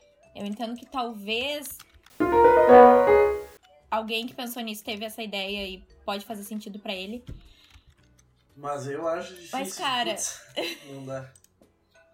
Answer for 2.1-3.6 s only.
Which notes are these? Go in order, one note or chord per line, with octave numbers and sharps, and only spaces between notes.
F4
A#4
B4
D#5
B3 C#5
G#4